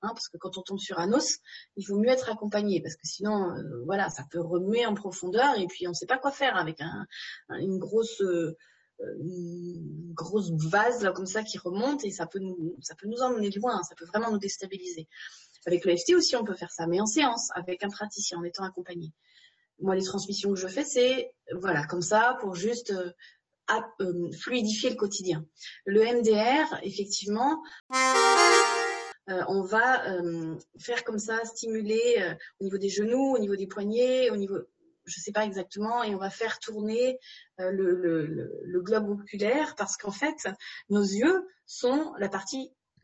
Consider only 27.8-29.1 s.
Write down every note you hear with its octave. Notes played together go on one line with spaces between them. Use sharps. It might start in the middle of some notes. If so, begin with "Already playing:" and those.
C4
G4 A#4
F4 G#4
G4 A#4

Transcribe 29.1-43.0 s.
euh, on va euh, faire comme ça, stimuler au niveau des genoux, au niveau des poignets, au niveau, je sais pas exactement, et on va faire tourner le, globe oculaire parce qu'en fait, nos yeux sont la partie